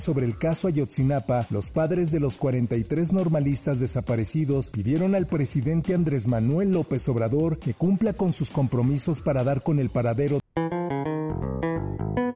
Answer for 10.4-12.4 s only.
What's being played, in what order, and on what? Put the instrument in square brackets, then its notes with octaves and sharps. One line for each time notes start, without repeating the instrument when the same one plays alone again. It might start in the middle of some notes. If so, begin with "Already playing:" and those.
[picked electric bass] E3
F3
C#3
D#3
F1
C2
E3
G1
G#1
B3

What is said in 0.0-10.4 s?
sobre el caso Ayotzinapa, los padres de los 43 normalistas desaparecidos pidieron al presidente Andrés Manuel López Obrador que cumpla con sus compromisos para dar con el paradero